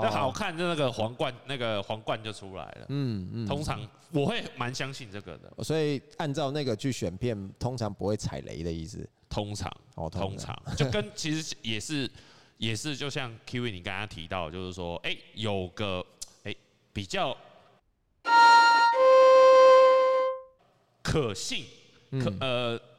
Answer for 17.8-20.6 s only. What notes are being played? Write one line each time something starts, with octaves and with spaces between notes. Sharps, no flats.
A#5 F6
C5